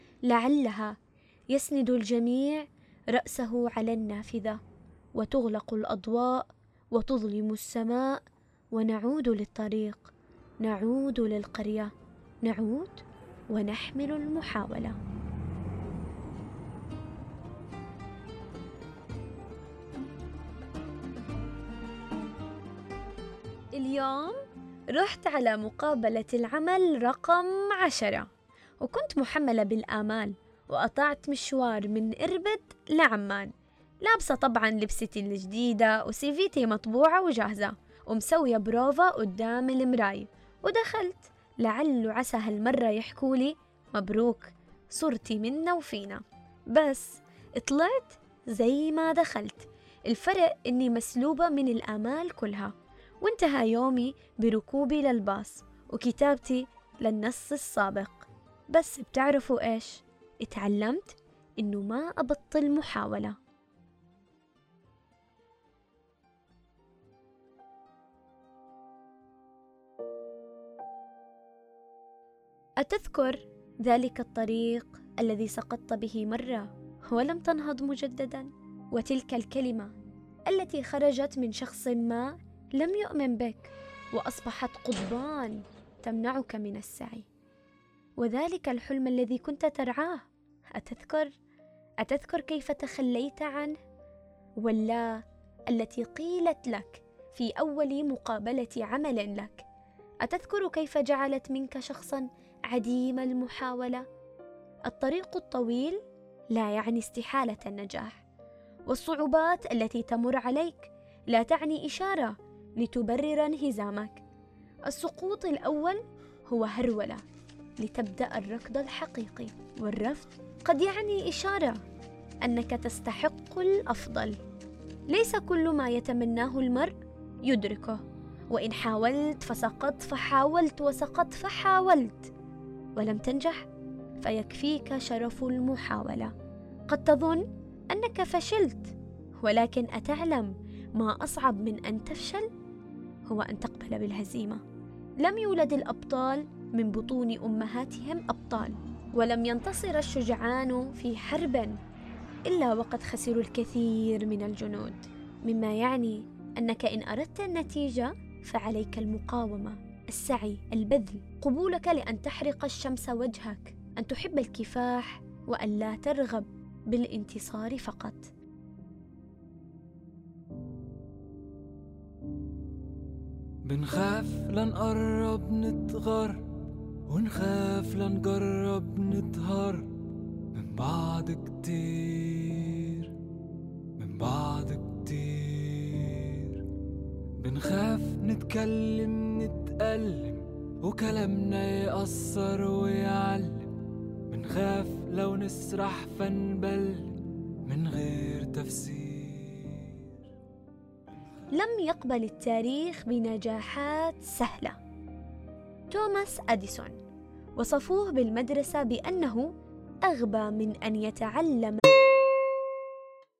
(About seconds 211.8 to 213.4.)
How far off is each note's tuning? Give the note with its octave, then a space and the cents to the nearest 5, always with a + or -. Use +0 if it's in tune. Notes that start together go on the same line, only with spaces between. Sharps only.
C5 +40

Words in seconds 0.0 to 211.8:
لعلها يسند الجميع رأسه على النافذة وتغلق الأضواء وتظلم السماء ونعود للطريق نعود للقرية نعود ونحمل المحاولة. اليوم رحت على مقابلة العمل رقم عشرة وكنت محملة بالآمال وقطعت مشوار من إربد لعمان. لابسة طبعا لبستي الجديدة و CV تي مطبوعة وجاهزة. ومسوية بروفا قدام المراي. ودخلت. لعل وعسى هالمرة يحكولي مبروك صرتي منا وفينا. بس طلعت زي ما دخلت. الفرق إني مسلوبة من الآمال كلها. وانتهى يومي بركوبي للباص وكتابتي للنص السابق. بس بتعرفوا إيش؟ اتعلمت إنه ما أبطل محاولة. أتذكر ذلك الطريق الذي سقطت به مرة ولم تنهض مجددا وتلك الكلمة التي خرجت من شخص ما لم يؤمن بك وأصبحت قضبان تمنعك من السعي. وذلك الحلم الذي كنت ترعاه. أتذكر أتذكر كيف تخليت عنه ولا التي قيلت لك في أول مقابلة عمل لك؟ أتذكر كيف جعلت منك شخصا عديم المحاولة؟ الطريق الطويل لا يعني استحالة النجاح والصعوبات التي تمر عليك لا تعني إشارة لتبرر انهزامك. السقوط الأول هو هرولة لتبدأ الركض الحقيقي والرفض قد يعني إشارة أنك تستحق الأفضل. ليس كل ما يتمناه المرء يدركه. وإن حاولت فسقطت فحاولت وسقطت فحاولت. ولم تنجح فيكفيك شرف المحاولة. قد تظن أنك فشلت ولكن أتعلم ما أصعب من أن تفشل؟ هو أن تقبل بالهزيمة. لم يولد الأبطال من بطون أمهاتهم أبطال. ولم ينتصر الشجعان في حرب إلا وقد خسروا الكثير من الجنود. مما يعني أنك إن أردت النتيجة فعليك المقاومة السعي البذل. قبولك لأن تحرق الشمس وجهك أن تحب الكفاح وأن لا ترغب بالانتصار فقط. بنخاف لنقرب نتغر. ونخاف لنجرب نطهر من بعض كتير من بعض كتير. بنخاف نتكلم نتألم وكلامنا يأثر ويعلم. بنخاف لو نسرح فنبل من غير تفسير. لم يقبل التاريخ بنجاحات سهلة. توماس أديسون. وصفوه بالمدرسة بأنه أغبى من أن يتعلم